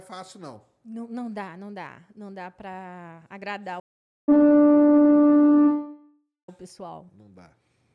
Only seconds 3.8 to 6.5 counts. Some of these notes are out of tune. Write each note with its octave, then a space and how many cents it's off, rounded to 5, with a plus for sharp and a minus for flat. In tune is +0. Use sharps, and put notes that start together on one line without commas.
D4 +5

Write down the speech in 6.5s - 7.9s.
o pessoal. Não dá.